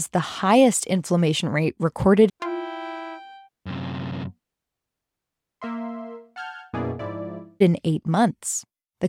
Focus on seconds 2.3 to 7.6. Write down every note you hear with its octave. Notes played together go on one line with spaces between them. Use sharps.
E4 F4 G5
F#2 C3
A#3 E5 C6
F#5 A5 F6 G6 G#6
F#2 B2 A#3 E4 G#4 D5
G#2 F3 E4 D5